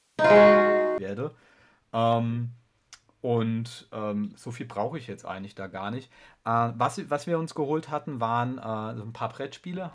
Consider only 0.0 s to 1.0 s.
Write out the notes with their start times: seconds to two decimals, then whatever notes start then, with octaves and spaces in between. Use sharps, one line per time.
0.19 D#4
0.24 F4
0.30 G#3
0.36 F#4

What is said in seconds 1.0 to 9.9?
werde. Ähm, und ähm, so viel brauche ich jetzt eigentlich da gar nicht. Äh, was, was wir uns geholt hatten, waren äh, so ein paar Brettspiele,